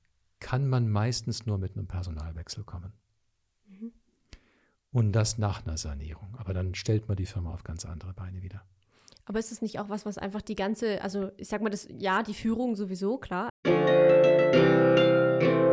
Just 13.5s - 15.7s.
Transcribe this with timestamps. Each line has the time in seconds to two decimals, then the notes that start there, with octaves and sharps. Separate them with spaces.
13.65 D3 F3 A3 C#4 D5
13.87 D#5
14.09 E5
14.24 E5
14.39 E5
14.53 C3 E3 G3 F5
14.97 F5
15.40 E3 A3 C4